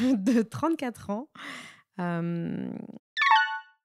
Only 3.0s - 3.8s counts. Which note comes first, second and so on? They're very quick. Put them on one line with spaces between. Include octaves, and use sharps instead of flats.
A6 C#6 A#6 A5 F#6